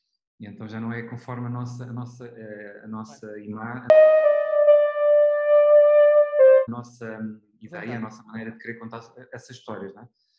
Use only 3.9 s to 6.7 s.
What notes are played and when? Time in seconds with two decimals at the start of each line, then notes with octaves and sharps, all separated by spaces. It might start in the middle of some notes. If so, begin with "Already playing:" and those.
Already playing: D#5
4.24 D5
4.67 D5
6.39 C5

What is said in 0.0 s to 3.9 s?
E então já não é conforme a nossa, a nossa, eh, a nossa, ima, a